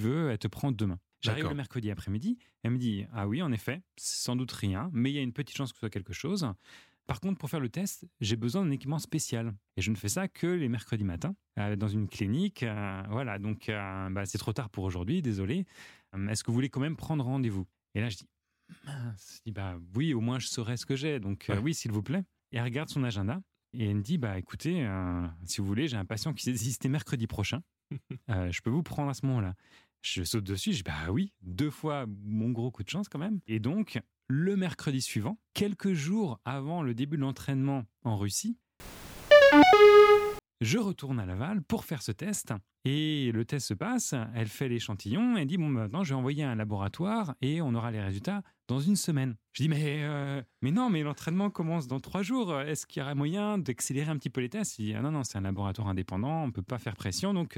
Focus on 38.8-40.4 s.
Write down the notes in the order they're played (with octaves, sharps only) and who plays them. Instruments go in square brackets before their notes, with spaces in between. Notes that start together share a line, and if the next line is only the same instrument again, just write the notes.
[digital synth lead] D5
C#5
D4
F#5
G#4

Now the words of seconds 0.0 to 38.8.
veux, elle te prend demain. J'arrive le mercredi après-midi, elle me dit, ah oui, en effet, sans doute rien, mais il y a une petite chance que ce soit quelque chose. Par contre, pour faire le test, j'ai besoin d'un équipement spécial. Et je ne fais ça que les mercredis matins, euh, dans une clinique. Euh, voilà, donc bah, c'est trop tard pour aujourd'hui, désolé. Est-ce que vous voulez quand même prendre rendez-vous? Et là, je dis, je dis, bah oui, au moins je saurai ce que j'ai. Donc oui, s'il vous plaît. Et elle regarde son agenda et elle me dit, bah écoutez, si vous voulez, j'ai un patient qui s'est désisté mercredi prochain. je peux vous prendre à ce moment-là. Je saute dessus, je dis, bah oui, deux fois mon gros coup de chance quand même. Et donc, le mercredi suivant, quelques jours avant le début de l'entraînement en Russie,